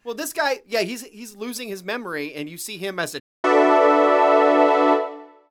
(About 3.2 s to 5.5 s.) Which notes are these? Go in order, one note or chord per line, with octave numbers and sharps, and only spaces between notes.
D4 F#4 A4 B4 D5 E5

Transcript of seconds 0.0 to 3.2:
Well, this guy, yeah, he's he's losing his memory, and you see him as a